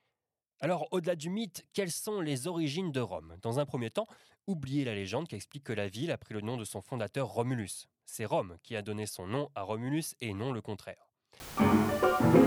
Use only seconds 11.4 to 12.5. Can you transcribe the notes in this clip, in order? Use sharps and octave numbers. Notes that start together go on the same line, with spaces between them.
G#1 C#2 D6
D2 G#2
D5
F#4 C5 F#5 D6 F6
F2 A#2 E3
E3 F3 A#3 C4 G#4